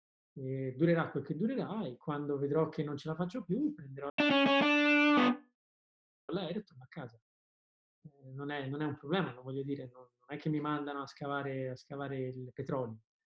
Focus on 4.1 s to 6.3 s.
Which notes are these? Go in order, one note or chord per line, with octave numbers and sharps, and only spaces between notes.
D4
C#4
C#4
D4
B3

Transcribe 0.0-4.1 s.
E durerà quel che durerà e quando vedrò che non ce la faccio più prenderò